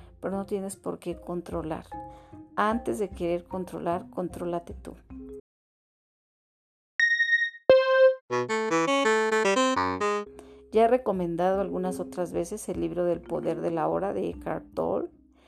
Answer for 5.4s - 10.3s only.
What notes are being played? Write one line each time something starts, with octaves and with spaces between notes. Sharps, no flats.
A#6
C5
B2
A3
E3
C#4
A3
A3
G3
C4
F#2
G#3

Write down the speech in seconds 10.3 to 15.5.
Ya he recomendado algunas otras veces el libro del poder de la hora de Eckhart Tolle.